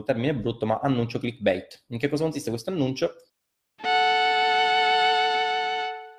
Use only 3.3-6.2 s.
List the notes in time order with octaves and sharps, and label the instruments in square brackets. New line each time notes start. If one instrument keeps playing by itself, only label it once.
[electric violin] A4 F#5